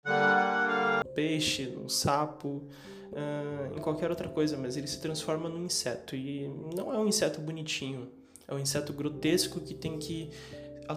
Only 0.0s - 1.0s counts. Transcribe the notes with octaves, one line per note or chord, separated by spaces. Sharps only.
D3 G3 A#3 F#5
F#5
F5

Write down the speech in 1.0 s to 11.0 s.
peixe, num sapo, uh, em qualquer outra coisa, mas ele se transforma num inseto e não é um inseto bonitinho, é um inseto grotesco que tem que a